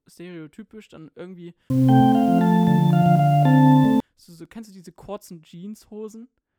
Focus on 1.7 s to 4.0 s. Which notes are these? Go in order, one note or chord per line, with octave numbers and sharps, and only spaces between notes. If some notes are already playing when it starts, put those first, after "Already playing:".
Already playing: C3 C4
A3 G5
F5
F3
A5
D3 A5
F5
D3
F5
C4 A5
A3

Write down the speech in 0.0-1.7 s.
stereotypisch dann irgendwie,